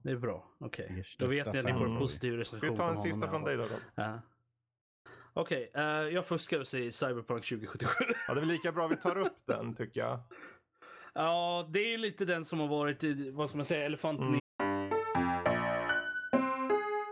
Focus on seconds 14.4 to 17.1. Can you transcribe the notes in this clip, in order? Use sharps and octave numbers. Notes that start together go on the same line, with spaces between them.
G2
A4
F2
A#1
F#6
C4
G#4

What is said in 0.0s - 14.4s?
Det är bra. Okej. Är Då vet ni att ni får en positiv recension. vi ta en sista från dig alla då? Rob? fall. Ja. Okej, eh, jag fuskar och säger Cyberpunk 2077. Ja, det är väl lika bra vi tar upp den tycker jag. ja, det är lite den som har varit, i, vad ska man säga, elefanten Mm.